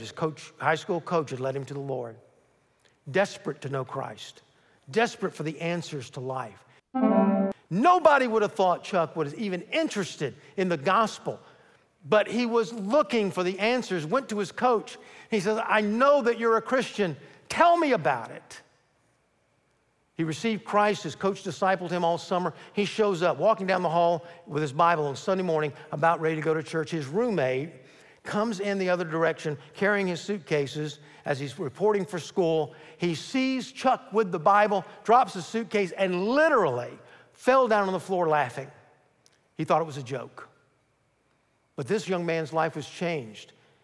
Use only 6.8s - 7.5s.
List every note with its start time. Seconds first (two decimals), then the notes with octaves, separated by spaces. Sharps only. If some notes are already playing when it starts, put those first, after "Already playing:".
6.95 C4
7.01 A3
7.08 G3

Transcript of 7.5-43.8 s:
Nobody would have thought Chuck was even interested in the gospel, but he was looking for the answers, went to his coach. He says, I know that you're a Christian. Tell me about it. He received Christ. His coach discipled him all summer. He shows up walking down the hall with his Bible on Sunday morning, about ready to go to church. His roommate comes in the other direction carrying his suitcases as he's reporting for school. He sees Chuck with the Bible, drops his suitcase, and literally fell down on the floor laughing. He thought it was a joke. But this young man's life was changed,